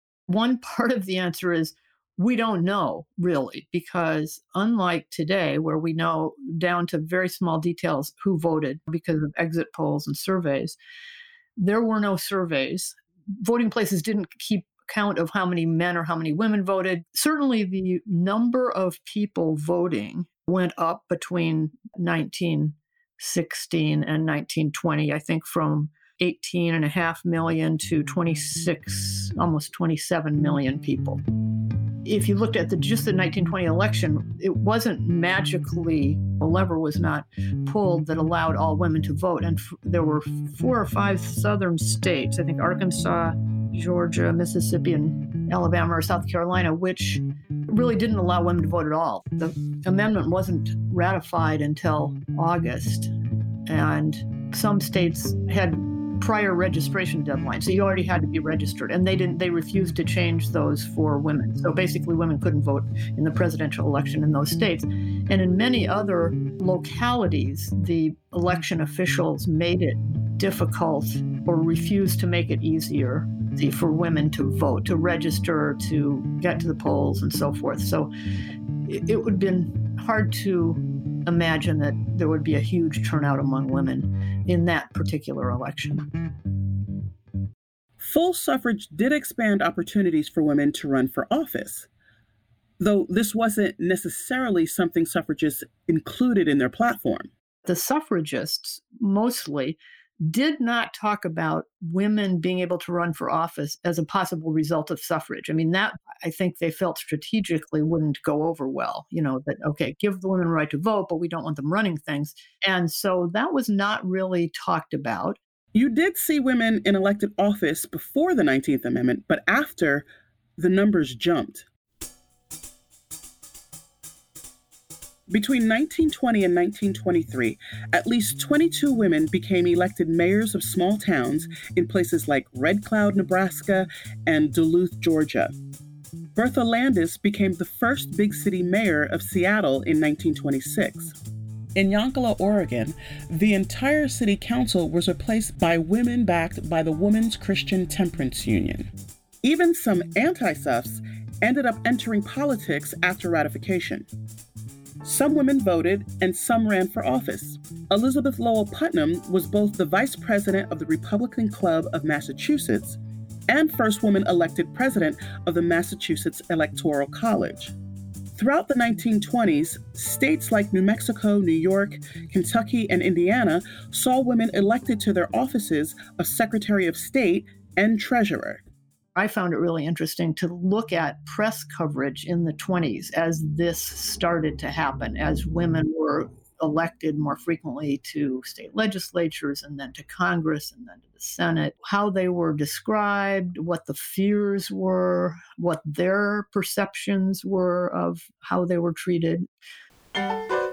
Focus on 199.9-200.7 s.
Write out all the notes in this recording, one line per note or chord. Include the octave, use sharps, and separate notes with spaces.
G3 F#5 A6 C7 G7
A4
F#4 B4 C5 D5